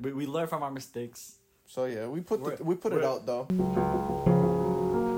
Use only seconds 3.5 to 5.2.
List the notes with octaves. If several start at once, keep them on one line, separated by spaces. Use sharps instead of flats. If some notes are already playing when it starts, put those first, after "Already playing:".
Already playing: F#3
C#2
C#2
C#2
C#2
C#3 F3
C#3
F#3
F#3
A#3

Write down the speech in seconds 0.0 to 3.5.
We, we learn from our mistakes. So yeah, we put the, we put it out though.